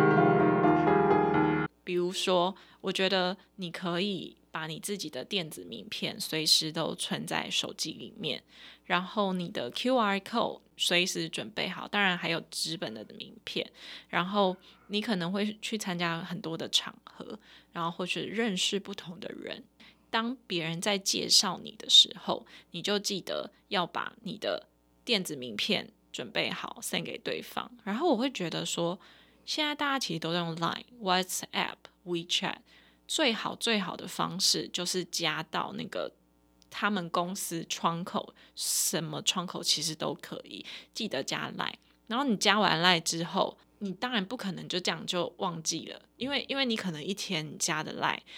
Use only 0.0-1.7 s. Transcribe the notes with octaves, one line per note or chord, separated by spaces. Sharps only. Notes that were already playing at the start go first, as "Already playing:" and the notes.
Already playing: C2 D#3 G#3 G4
G4
F1 F4
D#3 F4
D#2 F4
G3 G#4
D#2 G#4
D#2